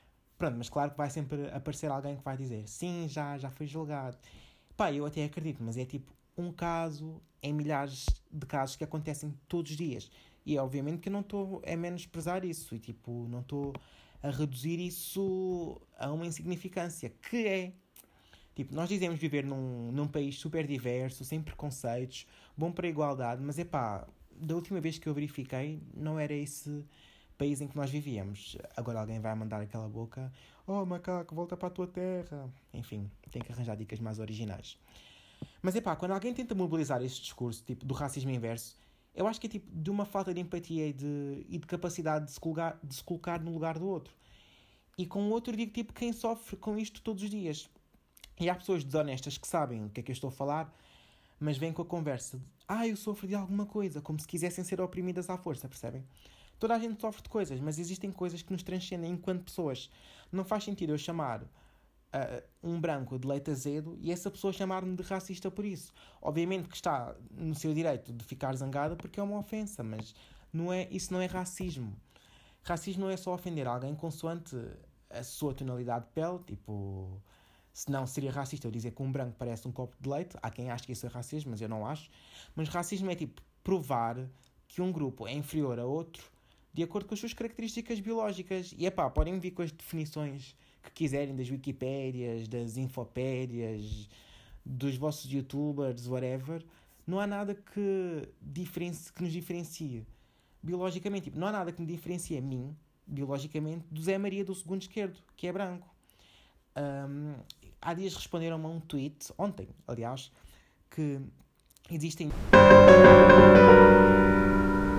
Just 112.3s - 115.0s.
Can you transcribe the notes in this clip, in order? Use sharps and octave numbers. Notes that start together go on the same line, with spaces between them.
G2 C5
G2 C5
F#3 C#5
G2 C5
F#3
C5
G2
F#3 B4
A#4